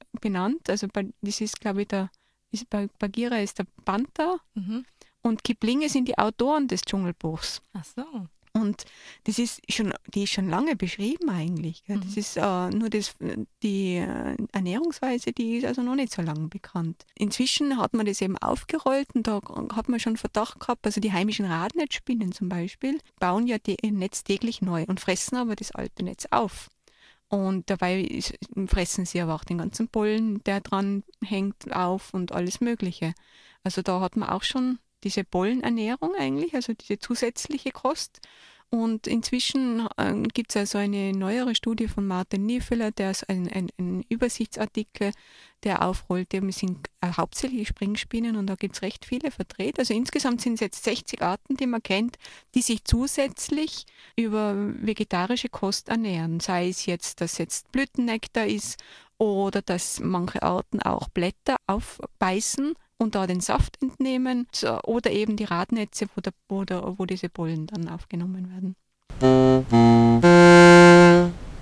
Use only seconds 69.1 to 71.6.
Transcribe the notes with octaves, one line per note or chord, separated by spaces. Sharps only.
C3
A#2
F3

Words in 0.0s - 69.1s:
benannt. Also das ist, glaube ich, der ist, Bagheera ist der Panther mhm. und Kiplinge sind die Autoren des Dschungelbuchs. Ach so. Und das ist schon, die ist schon lange beschrieben eigentlich. Mhm. Das ist äh, nur das, die äh, Ernährungsweise, die ist also noch nicht so lange bekannt. Inzwischen hat man das eben aufgerollt und da hat man schon Verdacht gehabt, also die heimischen Radnetzspinnen zum Beispiel bauen ja ihr Netz täglich neu und fressen aber das alte Netz auf. Und dabei fressen sie aber auch den ganzen Pollen, der dran hängt, auf und alles Mögliche. Also da hat man auch schon diese Pollenernährung eigentlich, also diese zusätzliche Kost. Und inzwischen äh, gibt es also eine neuere Studie von Martin Niefeler, der ist ein, ein, ein Übersichtsartikel, der aufrollt, eben sind hauptsächlich Springspinnen und da gibt es recht viele vertreten. Also insgesamt sind es jetzt 60 Arten, die man kennt, die sich zusätzlich über vegetarische Kost ernähren. Sei es jetzt, dass jetzt Blütennektar ist oder dass manche Arten auch Blätter aufbeißen und da den Saft entnehmen oder eben die Radnetze, wo, der, wo, der, wo diese Pollen dann aufgenommen werden.